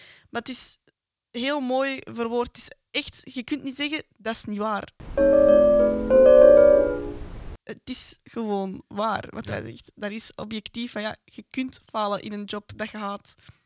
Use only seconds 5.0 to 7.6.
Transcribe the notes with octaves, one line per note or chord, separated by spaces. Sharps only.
A3 C4 D#4 G#4 C#5
D5
A3 C4 F4 D5
A3 C4 D#4 G#4 B4
B3 D4 F#4 A4 C5
D5
D5
B3 D#4 G4 C#5
B4
D4 F4 G#4